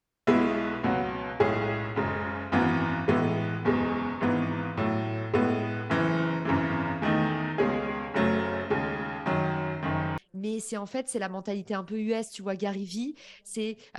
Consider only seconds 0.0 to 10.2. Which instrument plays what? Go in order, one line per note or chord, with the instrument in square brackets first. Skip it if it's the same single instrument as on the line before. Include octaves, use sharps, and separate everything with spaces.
[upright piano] B1 B2 G#3 B3 E4
C#2 B2 F#3 B3 F#4
B1 A2 G#3 C#4 G#4
F#1 F#2 C#3 G#3
G#1 F#2 E3 B3 F#4
A2 E3 G#3 B3
F#1 E2 B2 G#3
G#1 G#2 E3 B3
A2 F#3 A3
A2 G#3 B3
F#1 F#2 E3
G#1 F#2 C#3 E3
E2 D#3 A3 D#4
C#2 B2 G#3 C#4 G#4
F#1 F#2 C#3 F#3 A3
D#2 C#3 G#3
F#2 D#3 F#3
F#1 F#2 D#3